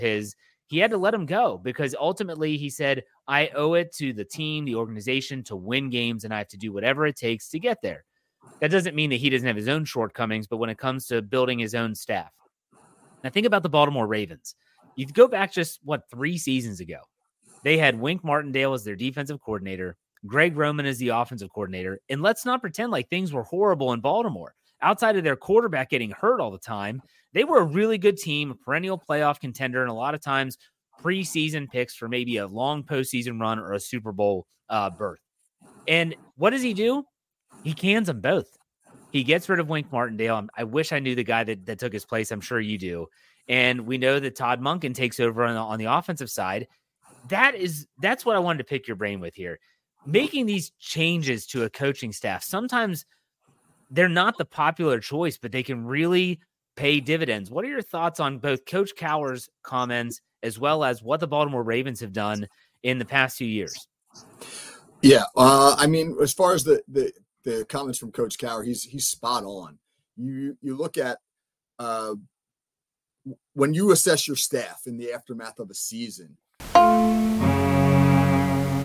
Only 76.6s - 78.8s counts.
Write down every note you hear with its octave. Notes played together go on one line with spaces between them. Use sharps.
A3 F4
F#2 C#3